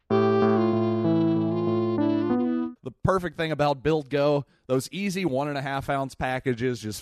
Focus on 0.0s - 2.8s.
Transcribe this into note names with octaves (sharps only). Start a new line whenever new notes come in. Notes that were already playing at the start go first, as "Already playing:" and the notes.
A2 G4
A2
F4
A2
E3 E4
A2
F4
A2
D4 E4
F4
B3
F4
E4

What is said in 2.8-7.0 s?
The perfect thing about Build Go, those easy one and a half ounce packages just